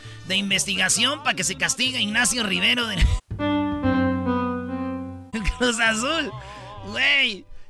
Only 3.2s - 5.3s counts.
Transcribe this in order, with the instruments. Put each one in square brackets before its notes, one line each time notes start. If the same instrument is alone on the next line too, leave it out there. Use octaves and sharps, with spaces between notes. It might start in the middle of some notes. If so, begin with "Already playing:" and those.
[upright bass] A2
[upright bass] G2 [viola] D4
[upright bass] E2
[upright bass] F#2 [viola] C4
[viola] B3
C4